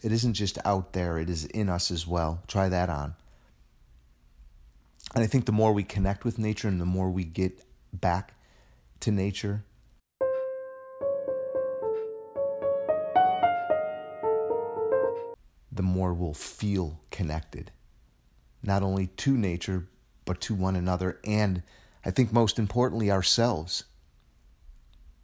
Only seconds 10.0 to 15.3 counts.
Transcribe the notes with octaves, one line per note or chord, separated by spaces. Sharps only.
C5
C#5
C5
C5
A4
C#5
C#5
D#5
F#5
F5
D#5
A4
A#4
A4
C5
A#4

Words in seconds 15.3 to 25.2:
the more we'll feel connected. Not only to nature, but to one another, and I think most importantly, ourselves.